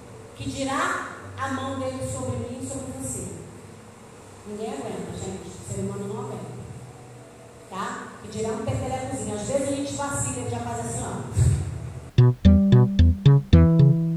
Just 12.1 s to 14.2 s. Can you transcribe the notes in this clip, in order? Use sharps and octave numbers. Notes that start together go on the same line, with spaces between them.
B2
E2 G3
B2
E2
C#3
E2 E3
C#3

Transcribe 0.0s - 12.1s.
que dirá a mão dele sobre mim e sobre você. Ninguém aguenta, gente. O ser humano não aguenta. Tá? Que dirá um petelecozinho. Às vezes a gente vacila, ele já faz assim, ó.